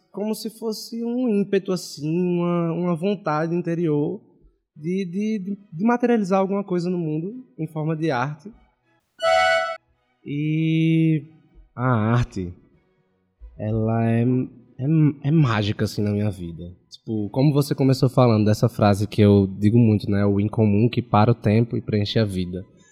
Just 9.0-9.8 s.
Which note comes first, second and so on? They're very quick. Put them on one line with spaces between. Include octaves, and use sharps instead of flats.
F#6 E5 F#5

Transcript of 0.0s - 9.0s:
como se fosse um ímpeto, assim, uma, uma vontade interior de, de, de materializar alguma coisa no mundo em forma de arte.